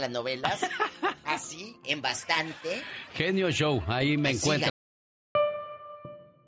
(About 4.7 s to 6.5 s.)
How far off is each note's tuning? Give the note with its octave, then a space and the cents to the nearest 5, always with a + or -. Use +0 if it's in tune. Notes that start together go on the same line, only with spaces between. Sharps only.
D5 +15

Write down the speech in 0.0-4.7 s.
las novelas, así, en bastante, Genio Show, ahí me Ay, encuentra.